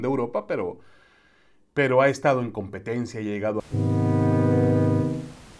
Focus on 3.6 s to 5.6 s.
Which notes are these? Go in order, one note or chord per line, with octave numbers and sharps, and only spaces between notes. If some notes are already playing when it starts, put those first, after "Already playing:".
G#2 C3 D#3 B3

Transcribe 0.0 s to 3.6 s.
de Europa, pero pero ha estado en competencia, ha llegado